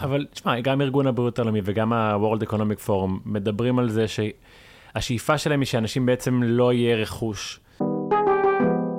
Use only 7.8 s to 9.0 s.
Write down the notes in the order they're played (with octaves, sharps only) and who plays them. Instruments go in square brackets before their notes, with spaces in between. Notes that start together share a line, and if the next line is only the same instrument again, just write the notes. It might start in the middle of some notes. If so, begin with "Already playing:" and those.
Already playing: [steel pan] D#3 G3 B3
G#4
G4
G4
F3 G#3 B3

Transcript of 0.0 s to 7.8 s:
אבל תשמע, גם ארגון הבריאות העולמי וגם ה-World Economic Forum מדברים על זה שהשאיפה שלהם היא שאנשים בעצם לא יהיה רכוש.